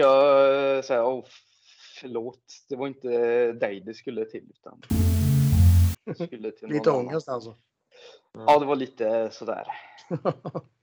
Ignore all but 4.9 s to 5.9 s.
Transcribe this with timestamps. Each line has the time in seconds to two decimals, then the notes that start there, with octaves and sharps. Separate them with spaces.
4.91 F2 A3
5.21 C#3
5.52 F2